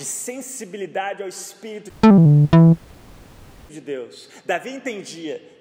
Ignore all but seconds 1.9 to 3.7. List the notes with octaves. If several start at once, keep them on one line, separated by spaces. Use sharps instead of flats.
A3
G3
E3
D3
E3